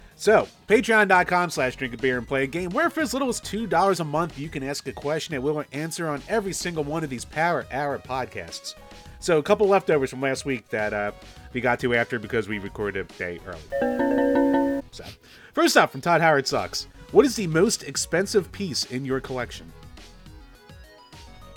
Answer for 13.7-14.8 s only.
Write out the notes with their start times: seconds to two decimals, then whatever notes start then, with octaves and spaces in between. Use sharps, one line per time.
13.72 C#5
13.82 B3 B4
13.99 C#4 C#5
14.11 B4
14.18 C#4 C#5
14.35 C#4 C#5
14.54 C#4 C#5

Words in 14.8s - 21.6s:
So, first up from Todd Howard Sucks. What is the most expensive piece in your collection?